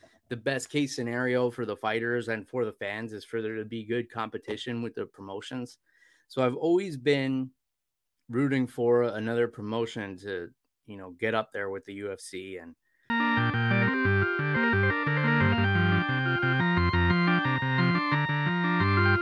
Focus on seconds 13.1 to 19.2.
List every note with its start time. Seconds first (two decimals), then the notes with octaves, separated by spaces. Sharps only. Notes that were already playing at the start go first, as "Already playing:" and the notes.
Already playing: A#3 A#5
13.20 D4
13.37 A#2 G5
13.54 A#2 G5
13.71 G3 D5
13.82 A#4
13.87 C4
13.94 G4
14.05 G2
14.22 F4
14.39 D3
14.54 A#3 C5
14.63 A#4
14.73 G2 G4
14.83 C5
14.90 D4 A#4
15.06 D3 A#4
15.17 C5
15.24 A#3 A#4
15.40 G2 C5
15.52 F5
15.57 G2
15.64 G5
15.75 F3
15.92 D4
16.09 C3
16.26 F4
16.42 C3 G5
16.59 F3 A#5
16.77 F2 C6
16.93 F2 A#5
17.10 F3 C6
17.27 D4 G5
17.45 C3 A#5
17.62 C3
17.78 F3 C6
17.95 D4
18.12 D3 A#5
18.29 D3
18.46 F3
18.64 D4
18.80 G2 C6
18.97 F4
19.05 G5